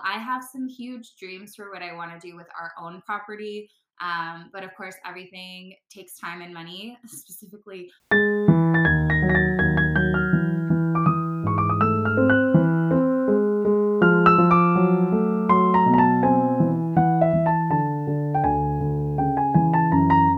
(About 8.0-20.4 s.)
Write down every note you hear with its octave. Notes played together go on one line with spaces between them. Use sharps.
G#3 A6
E3
A6
D#2 G#6
A#6
F#3
A#6
A6
D#2 G#6
G#6
F#3 G6
F6
E3
E3
D6
E3 D#6
G#2 C#6
D6
D#6
A3 E6
F6
C4
F#6
E3
C4
G#3
G#3
F3 F6
E6
F3
D6
F#3
A3
F#3 C6
A#5
B2
A#5
A5
C4 G#5
E3
E3 F#5
E5
E3
A5
D3 A5
D3
G5
D2 G#5
D2
C#3 G5
G#5
E3 G#5
A5
F#2 A#5
A#5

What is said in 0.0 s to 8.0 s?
I have some huge dreams for what I want to do with our own property. Um, but of course, everything takes time and money, specifically